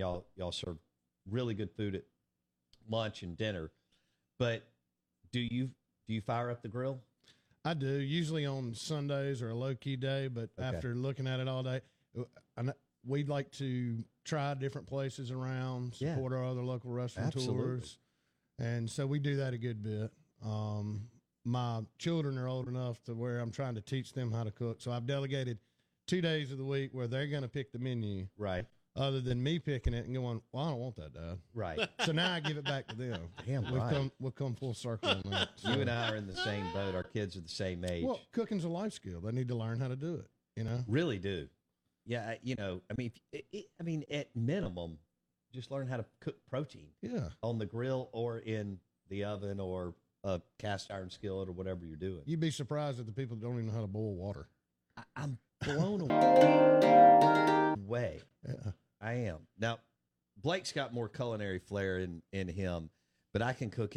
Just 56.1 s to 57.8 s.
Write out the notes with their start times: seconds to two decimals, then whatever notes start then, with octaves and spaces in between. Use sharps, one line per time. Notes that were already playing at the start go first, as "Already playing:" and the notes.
Already playing: D#3 G3 A#3 D#4 F4
56.21 C4
56.36 C4
56.41 D#3 D4
56.82 G3 A#3
57.21 D#3 A#4
57.35 G#4
57.47 G4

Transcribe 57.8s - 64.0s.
away. Yeah. I am. Now, Blake's got more culinary flair in, in him, but I can cook